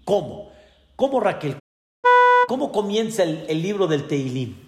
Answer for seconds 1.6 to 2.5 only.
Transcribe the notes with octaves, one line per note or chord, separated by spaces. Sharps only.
B4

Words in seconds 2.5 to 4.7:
¿Cómo comienza el, libro del Tehilim?